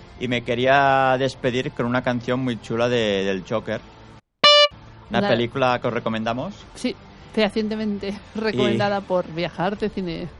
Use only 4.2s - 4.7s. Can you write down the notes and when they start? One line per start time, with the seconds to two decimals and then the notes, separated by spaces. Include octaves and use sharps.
4.44 D5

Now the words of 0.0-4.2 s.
y me quería despedir con una canción muy chula de, del Joker,